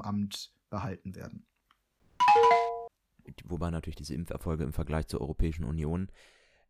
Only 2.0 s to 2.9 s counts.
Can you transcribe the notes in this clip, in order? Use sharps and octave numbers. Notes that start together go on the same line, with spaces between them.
B5
G#5
A#4
B5
F5